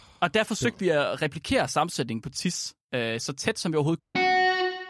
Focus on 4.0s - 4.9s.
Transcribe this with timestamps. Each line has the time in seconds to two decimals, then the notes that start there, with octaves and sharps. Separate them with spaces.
4.16 F#4